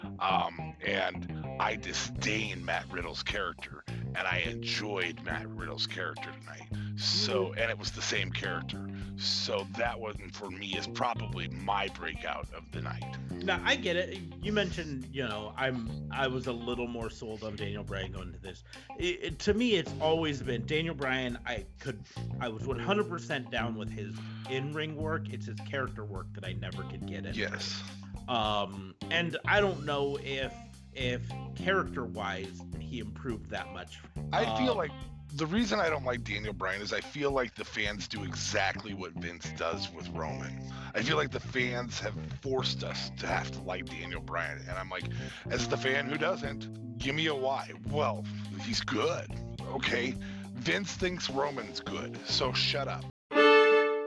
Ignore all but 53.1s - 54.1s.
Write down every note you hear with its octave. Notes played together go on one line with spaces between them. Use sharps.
D4 A4